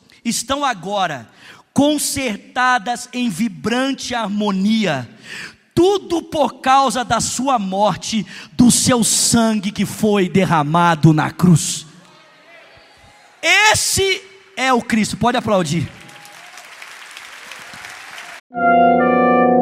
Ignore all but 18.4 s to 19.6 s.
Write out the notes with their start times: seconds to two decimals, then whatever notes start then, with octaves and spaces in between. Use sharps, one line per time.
18.53 F#2 F3 B3 F5
18.99 D5